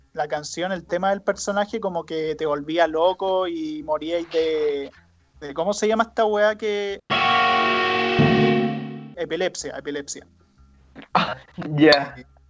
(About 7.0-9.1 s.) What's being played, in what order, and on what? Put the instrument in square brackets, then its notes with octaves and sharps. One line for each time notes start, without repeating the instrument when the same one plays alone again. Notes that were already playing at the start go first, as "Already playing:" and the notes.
[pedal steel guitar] A#3 C#5 E5 [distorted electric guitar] F#4 G4
[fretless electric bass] D3 A3 C4